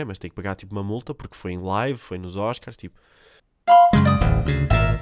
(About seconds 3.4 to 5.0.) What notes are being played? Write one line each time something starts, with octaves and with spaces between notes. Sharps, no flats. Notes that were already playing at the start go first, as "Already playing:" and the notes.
F5 B5 C6
F#2 C#3 G#3 C6
D5 D#6
D1 A1 E2
D2 C#3
G#1 A#2 A#4 E5